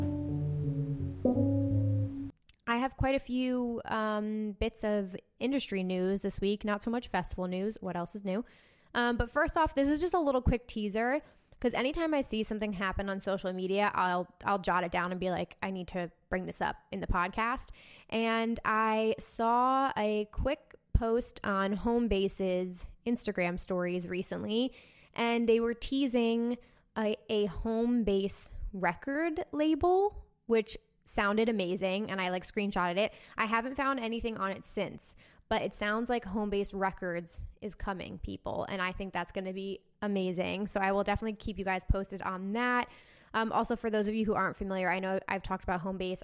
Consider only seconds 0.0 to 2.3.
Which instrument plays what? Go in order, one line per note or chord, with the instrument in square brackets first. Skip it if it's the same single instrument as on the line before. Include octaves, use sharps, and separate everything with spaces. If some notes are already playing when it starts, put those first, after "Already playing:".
Already playing: [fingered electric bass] F#2 C#3 D4
D3
C#3
F#2
B3
G#2 C#4
G#2